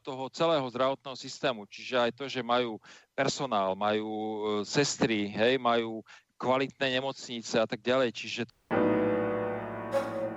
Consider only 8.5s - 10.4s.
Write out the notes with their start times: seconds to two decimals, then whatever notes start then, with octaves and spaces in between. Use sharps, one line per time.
8.71 A#1 A2 F#3 B3 D#4 B4
9.93 C#5